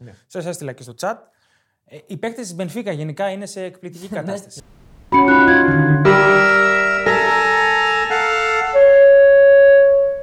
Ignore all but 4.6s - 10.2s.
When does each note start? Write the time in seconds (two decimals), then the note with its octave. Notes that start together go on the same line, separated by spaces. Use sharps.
5.12 C#4 F#4 B5 C#7
5.28 D#4 F4 F#6
5.48 F4 G#6
5.68 D3 D#3
6.05 G3 A#4 E5
7.06 A4 A#4 G#5 A#5
8.10 A4 F5 F#5
8.75 C#5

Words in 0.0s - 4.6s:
Ναι. Σας έστειλα και στο chat. Ε, οι παίκτες της Μπενφίκα γενικά είναι σε εκπληκτική κατάσταση.